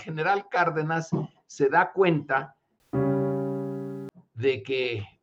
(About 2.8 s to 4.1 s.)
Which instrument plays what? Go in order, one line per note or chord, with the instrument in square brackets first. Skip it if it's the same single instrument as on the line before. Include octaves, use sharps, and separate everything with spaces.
[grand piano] C#3 G3 C#4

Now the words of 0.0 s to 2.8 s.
general Cárdenas se da cuenta